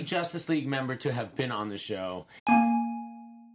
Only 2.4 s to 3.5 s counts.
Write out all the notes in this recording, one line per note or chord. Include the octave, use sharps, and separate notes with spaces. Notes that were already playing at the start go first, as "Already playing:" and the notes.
A#3 G#5